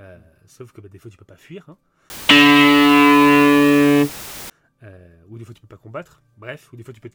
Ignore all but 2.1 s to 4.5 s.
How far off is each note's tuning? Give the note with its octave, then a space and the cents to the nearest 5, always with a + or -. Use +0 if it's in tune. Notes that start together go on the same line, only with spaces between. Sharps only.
D3 -30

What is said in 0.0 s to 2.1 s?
sauf que bah, des fois tu peux pas fuir, hein.